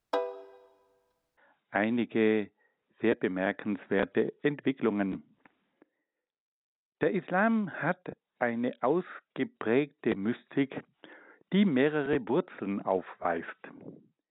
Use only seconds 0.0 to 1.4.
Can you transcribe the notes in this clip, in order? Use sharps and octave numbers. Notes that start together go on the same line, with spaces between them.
G4 B4 E5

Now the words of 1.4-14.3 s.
einige sehr bemerkenswerte Entwicklungen. Der Islam hat eine ausgeprägte Mystik, die mehrere Wurzeln aufweist.